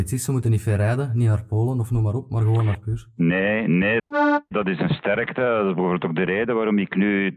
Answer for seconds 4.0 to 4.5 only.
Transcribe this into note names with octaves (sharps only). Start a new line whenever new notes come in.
D4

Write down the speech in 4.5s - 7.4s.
dat is een sterkte. Dat is bijvoorbeeld ook de reden waarom ik nu